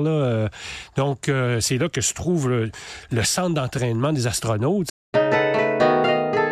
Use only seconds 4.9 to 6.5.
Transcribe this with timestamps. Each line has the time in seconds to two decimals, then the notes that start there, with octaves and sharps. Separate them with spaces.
5.14 C#3 D#4
5.31 A4 B4 F#5
5.54 A3 B4
5.80 D#3 B3 F#4
6.04 D#5 F5
6.33 G#4 A4